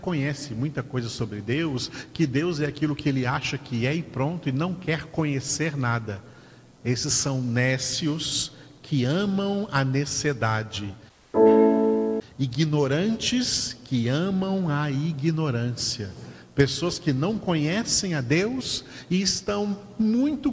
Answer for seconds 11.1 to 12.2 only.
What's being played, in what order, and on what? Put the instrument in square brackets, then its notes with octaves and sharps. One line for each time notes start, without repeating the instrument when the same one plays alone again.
[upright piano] A3 C#4 E4 A4